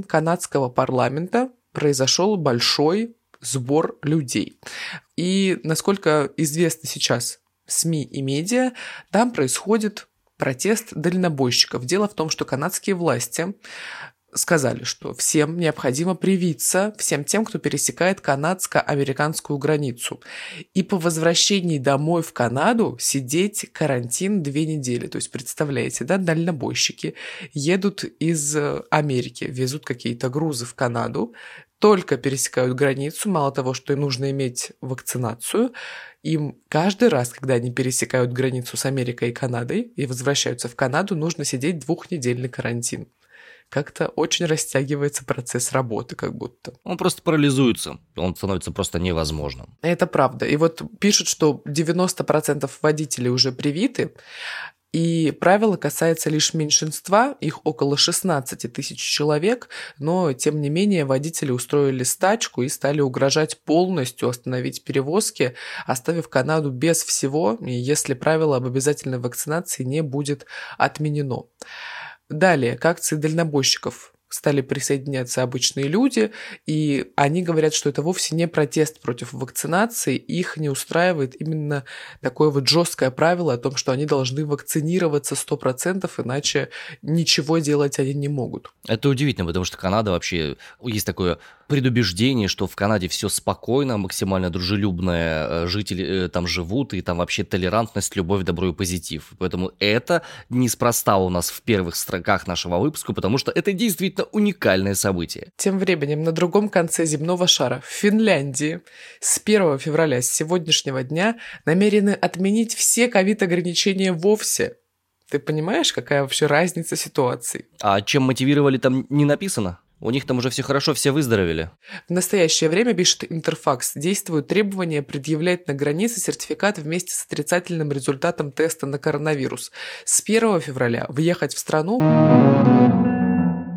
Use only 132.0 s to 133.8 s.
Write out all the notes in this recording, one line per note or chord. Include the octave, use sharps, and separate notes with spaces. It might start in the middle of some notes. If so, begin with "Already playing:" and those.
Already playing: D#3
A#2
G#3
B2
A#2 C#3
G#3
B2
A#2
F#2
B3
F#2
F2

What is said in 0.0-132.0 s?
канадского парламента произошел большой сбор людей. И, насколько известно сейчас СМИ и медиа, там происходит протест дальнобойщиков. Дело в том, что канадские власти сказали, что всем необходимо привиться, всем тем, кто пересекает канадско-американскую границу. И по возвращении домой в Канаду сидеть карантин две недели. То есть, представляете, да, дальнобойщики едут из э, Америки, везут какие-то грузы в Канаду, только пересекают границу, мало того, что им нужно иметь вакцинацию, им каждый раз, когда они пересекают границу с Америкой и Канадой и возвращаются в Канаду, нужно сидеть двухнедельный карантин как-то очень растягивается процесс работы, как будто. Он просто парализуется, он становится просто невозможным. Это правда. И вот пишут, что 90% водителей уже привиты, и правило касается лишь меньшинства, их около 16 тысяч человек, но тем не менее водители устроили стачку и стали угрожать полностью остановить перевозки, оставив Канаду без всего, если правило об обязательной вакцинации не будет отменено. Далее, к акции дальнобойщиков стали присоединяться обычные люди, и они говорят, что это вовсе не протест против вакцинации, их не устраивает именно такое вот жесткое правило о том, что они должны вакцинироваться 100%, иначе ничего делать они не могут. Это удивительно, потому что Канада вообще, есть такое предубеждение, что в Канаде все спокойно, максимально дружелюбное, э, жители э, там живут, и там вообще толерантность, любовь, добро и позитив. Поэтому это неспроста у нас в первых строках нашего выпуска, потому что это действительно уникальное событие. Тем временем на другом конце земного шара, в Финляндии, с 1 февраля, с сегодняшнего дня, намерены отменить все ковид-ограничения вовсе. Ты понимаешь, какая вообще разница ситуации? А чем мотивировали, там не написано? У них там уже все хорошо, все выздоровели. В настоящее время, пишет Интерфакс, действуют требования предъявлять на границе сертификат вместе с отрицательным результатом теста на коронавирус. С 1 февраля въехать в страну